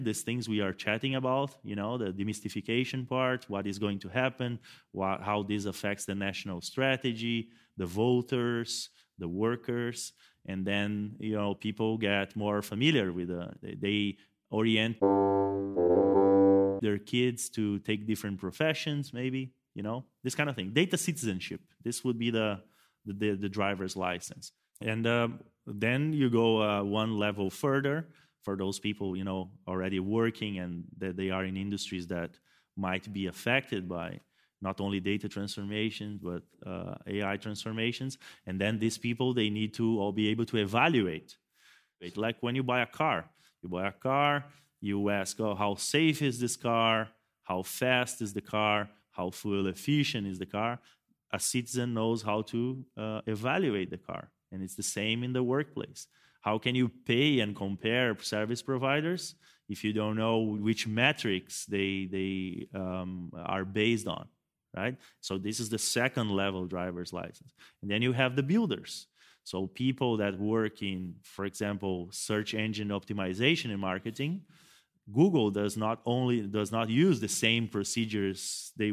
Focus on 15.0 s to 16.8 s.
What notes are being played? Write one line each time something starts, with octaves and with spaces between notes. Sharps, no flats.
G2
F2
F2
G2
G2